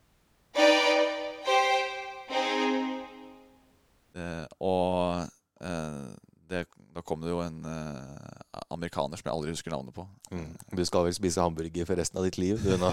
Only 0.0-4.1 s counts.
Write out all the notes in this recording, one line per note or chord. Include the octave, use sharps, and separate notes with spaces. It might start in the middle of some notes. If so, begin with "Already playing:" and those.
D#4 B4 D5 G5
G4 C5 G5
C4 D#4 G#4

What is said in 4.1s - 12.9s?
Og eh, det, da kom det jo en uh, amerikaner som jeg aldri husker navnet på. Mm. Du skal vel spise hamburger for resten av ditt liv, du?